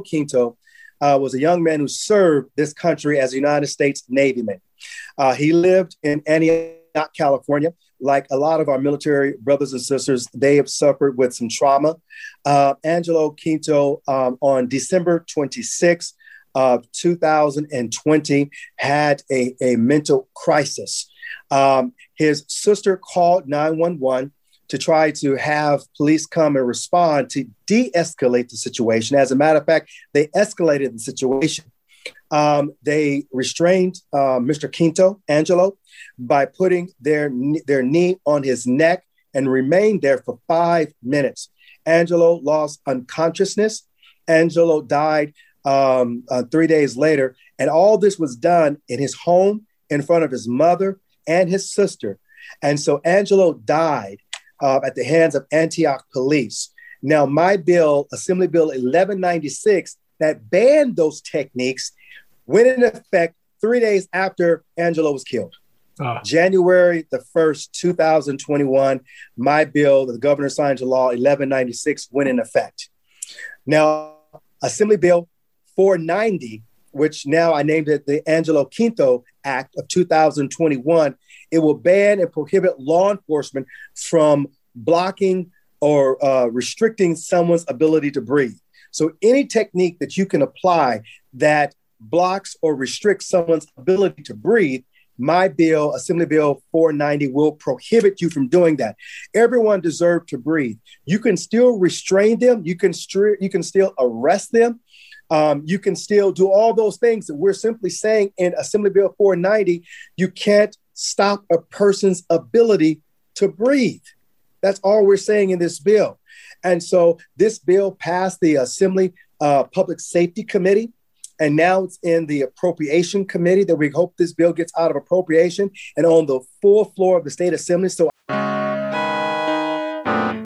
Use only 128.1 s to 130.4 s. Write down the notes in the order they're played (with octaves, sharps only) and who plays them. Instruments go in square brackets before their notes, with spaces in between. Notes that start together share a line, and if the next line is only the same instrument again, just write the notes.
[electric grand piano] C#3 G#3 [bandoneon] F#4 [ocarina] D#5
[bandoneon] D#3 [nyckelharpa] B4 G#5
[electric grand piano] D#4
[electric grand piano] F#2 A#2 [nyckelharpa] A3 [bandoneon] B3 C4 D4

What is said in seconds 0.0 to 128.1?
Quinto uh, was a young man who served this country as a United States Navyman. Uh, he lived in Antioch, California. Like a lot of our military brothers and sisters, they have suffered with some trauma. Uh, Angelo Quinto, um, on December 26, of 2020 had a, a mental crisis. Um, his sister called 911 to try to have police come and respond to de escalate the situation. As a matter of fact, they escalated the situation. Um, they restrained uh, Mr. Quinto, Angelo, by putting their, their knee on his neck and remained there for five minutes. Angelo lost unconsciousness. Angelo died um, uh, three days later. And all this was done in his home in front of his mother and his sister. And so Angelo died uh, at the hands of Antioch police. Now, my bill, Assembly Bill 1196, that banned those techniques, went into effect three days after Angelo was killed. Ah. January the 1st, 2021, my bill, the governor signed into law 1196, went in effect. Now, Assembly Bill 490, which now I named it the Angelo Quinto Act of 2021, it will ban and prohibit law enforcement from blocking or uh, restricting someone's ability to breathe. So, any technique that you can apply that blocks or restricts someone's ability to breathe, my bill, Assembly Bill 490, will prohibit you from doing that. Everyone deserves to breathe. You can still restrain them. You can you can still arrest them. Um, you can still do all those things. that we're simply saying in Assembly Bill 490, you can't stop a person's ability to breathe. That's all we're saying in this bill. And so this bill passed the Assembly uh, Public Safety Committee. and now it's in the appropriation committee that we hope this bill gets out of appropriation and on the full floor of the state assembly so